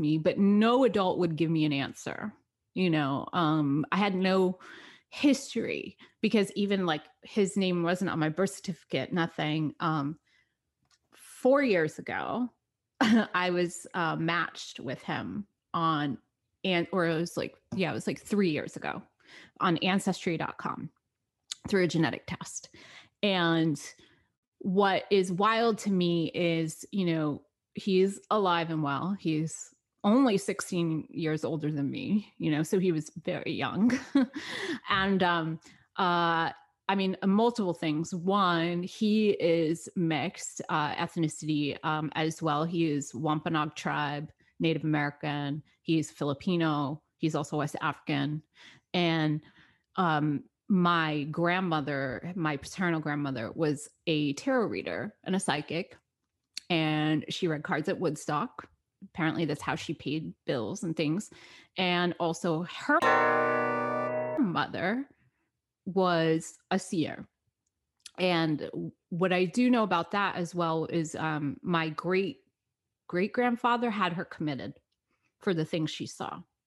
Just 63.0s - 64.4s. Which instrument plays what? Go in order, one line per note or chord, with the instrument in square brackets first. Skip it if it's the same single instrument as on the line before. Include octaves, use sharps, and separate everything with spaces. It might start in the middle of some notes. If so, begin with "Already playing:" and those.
[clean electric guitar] B2 B3 [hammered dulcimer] D#3 A4 C#5 [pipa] C4 [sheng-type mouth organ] D5